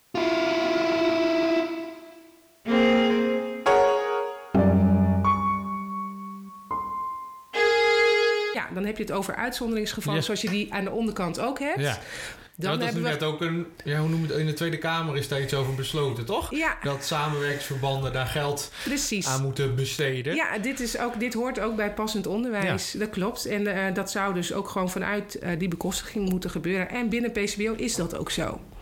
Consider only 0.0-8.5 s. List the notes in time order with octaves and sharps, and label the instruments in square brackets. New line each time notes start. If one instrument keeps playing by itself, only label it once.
[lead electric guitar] E4 F4
[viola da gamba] A#3 C4 G#4
[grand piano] G#4 A#4 C#5 F#5
[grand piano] F#2 D5 [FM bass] G3
[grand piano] C#6
C6
[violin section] G#4 [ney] A#4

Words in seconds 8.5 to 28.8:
Ja, dan heb je het over uitzonderingsgevallen, zoals je die aan de onderkant ook hebt. Ja. Dan dat is we net ook een... Ja, hoe noem het? In de Tweede Kamer is daar iets over besloten, toch? Ja. Dat samenwerkingsverbanden daar geld precies. aan moeten besteden. Ja, dit, is ook, dit hoort ook bij passend onderwijs. Dat klopt. En eh, dat zou dus ook gewoon vanuit eh, die bekostiging moeten gebeuren. En binnen PCBO is dat ook zo.